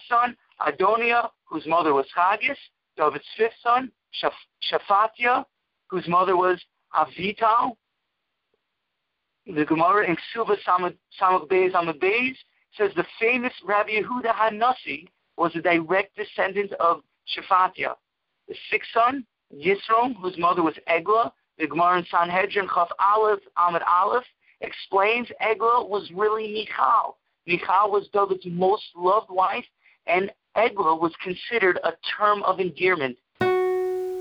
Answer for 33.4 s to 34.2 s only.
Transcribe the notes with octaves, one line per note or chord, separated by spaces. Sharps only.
F#4